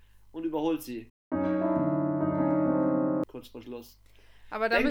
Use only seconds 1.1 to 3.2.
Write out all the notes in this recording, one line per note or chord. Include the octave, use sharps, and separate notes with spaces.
F#2 C#4 D#4
D4 E4
D3
F#2 D#4
D4
C#4 D#4
G3 C4 D4